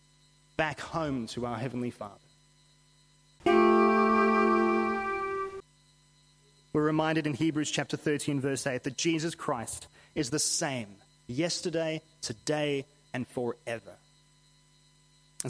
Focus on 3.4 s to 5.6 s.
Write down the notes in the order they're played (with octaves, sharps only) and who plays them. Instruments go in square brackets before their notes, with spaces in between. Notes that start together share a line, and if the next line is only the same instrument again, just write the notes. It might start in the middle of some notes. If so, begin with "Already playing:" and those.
[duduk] A3 [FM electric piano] F4 [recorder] G4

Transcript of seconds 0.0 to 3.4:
back home to our Heavenly Father.